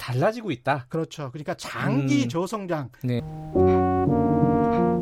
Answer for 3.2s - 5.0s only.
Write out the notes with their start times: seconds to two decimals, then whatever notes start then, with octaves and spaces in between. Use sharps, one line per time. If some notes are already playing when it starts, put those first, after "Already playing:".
Already playing: D#3
3.55 F#2 F#3 F#4
4.07 D3 A#3
4.25 D#3
4.42 D3
4.77 F3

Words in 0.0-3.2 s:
달라지고 있다. 그렇죠. 그러니까 장기 음. 저성장. 네.